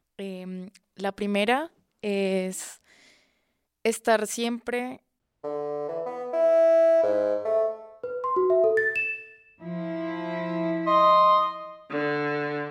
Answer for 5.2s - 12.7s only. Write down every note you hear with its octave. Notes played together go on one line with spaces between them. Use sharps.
D3
E3
B3
E4
G#2
A3
B4
C6
F#4
E5
A4
A6
E7
F3 E4
D#5 C6 D#6
D3